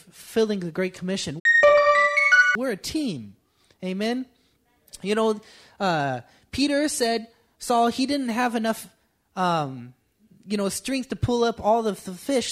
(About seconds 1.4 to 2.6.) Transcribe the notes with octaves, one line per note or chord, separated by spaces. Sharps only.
A#6
D5
D6
B6
C#7
F#6